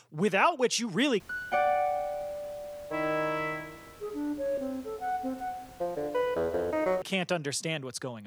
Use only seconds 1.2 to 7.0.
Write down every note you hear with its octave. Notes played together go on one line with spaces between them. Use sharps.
F#6
D5 F#5 G5
D#3 E4
G#4
D4
C#5
C4
A4
F#5
C4
F#5
F3
D3
B4
E2
F2
D#4
F#3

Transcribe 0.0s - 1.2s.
without which you really